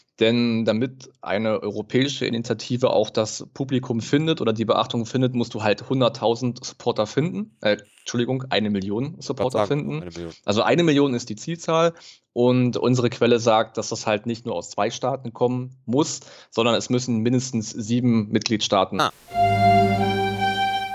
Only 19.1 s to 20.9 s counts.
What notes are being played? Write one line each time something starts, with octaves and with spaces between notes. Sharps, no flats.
G#1 G#2 G3 F5
G5
G5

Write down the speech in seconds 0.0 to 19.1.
Denn damit eine europäische Initiative auch das Publikum findet oder die Beachtung findet, musst du halt 100.000 Supporter finden. Äh, Entschuldigung, eine Million Supporter sagen, finden. Eine Million. Also eine Million ist die Zielzahl. Und unsere Quelle sagt, dass das halt nicht nur aus zwei Staaten kommen muss, sondern es müssen mindestens sieben Mitgliedstaaten ah.